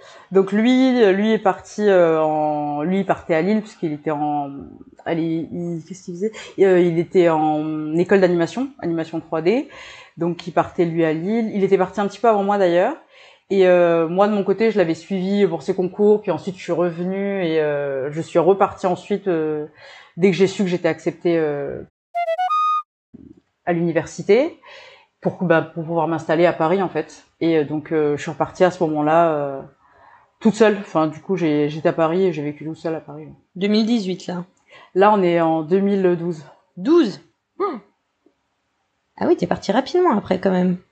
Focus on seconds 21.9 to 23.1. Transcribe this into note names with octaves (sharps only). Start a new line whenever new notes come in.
F5
E5
F#5
D#6